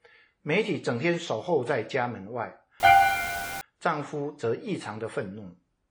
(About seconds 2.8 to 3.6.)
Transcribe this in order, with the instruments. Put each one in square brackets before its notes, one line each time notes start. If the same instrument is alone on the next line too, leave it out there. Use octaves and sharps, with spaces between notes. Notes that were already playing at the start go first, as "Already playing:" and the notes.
[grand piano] F5 G5 F#6 C7 D7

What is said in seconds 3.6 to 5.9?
丈夫则异常的愤怒。